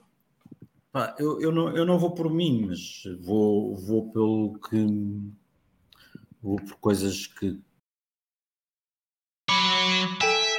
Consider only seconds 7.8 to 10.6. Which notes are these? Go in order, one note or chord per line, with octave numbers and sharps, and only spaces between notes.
F#3 C#5 B5 D6
A4 E5 G5 G#5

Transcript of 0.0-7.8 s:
Pá, eu, eu, não, eu não vou por mim, mas vou, vou pelo que vou por coisas que,